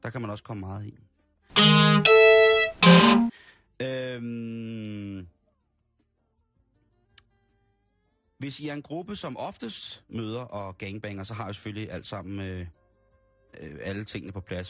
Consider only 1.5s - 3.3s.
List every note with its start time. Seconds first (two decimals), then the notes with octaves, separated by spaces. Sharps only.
1.57 D#3 G#3
2.06 A4 E5
2.84 F3 G#3 G4
3.01 A#3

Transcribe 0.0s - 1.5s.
Der kan man også komme meget i.